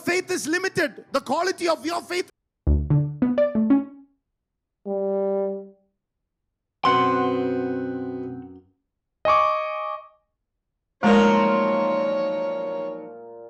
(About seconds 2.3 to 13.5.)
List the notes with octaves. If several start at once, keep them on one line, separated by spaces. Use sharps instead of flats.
D2
D3
B3
D5
A3
C#4
G3
F#2 B2 B3 C4 F#5 C6
D#5 G#5 C#6 D6
A#2 F3 F#3 G#3 D#4 A#4 C#5 A#5